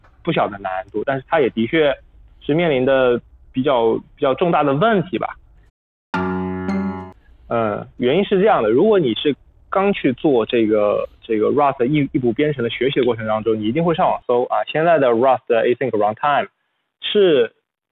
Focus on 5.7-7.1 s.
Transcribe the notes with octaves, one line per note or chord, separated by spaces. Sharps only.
F#2 A5 D6 F6
G3 C7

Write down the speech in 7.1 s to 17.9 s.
嗯，原因是这样的，如果你是 刚去做这个这个 Rust 异异步编程的学习的过程当中，你一定会上网搜啊，现在的 Rust async runtime 是